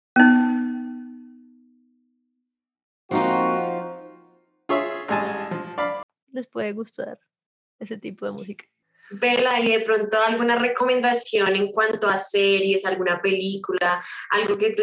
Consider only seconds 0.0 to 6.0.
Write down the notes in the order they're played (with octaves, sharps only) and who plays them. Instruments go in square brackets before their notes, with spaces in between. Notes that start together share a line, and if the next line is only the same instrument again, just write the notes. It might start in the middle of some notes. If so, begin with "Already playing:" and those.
[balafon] B3 D#4
[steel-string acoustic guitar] F3 D#4 F4 [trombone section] A#3 C4 F#4
[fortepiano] F4 G#4 C#5 E5
A1 G3 G#3 G#5 A5
F3
D5 F5 B5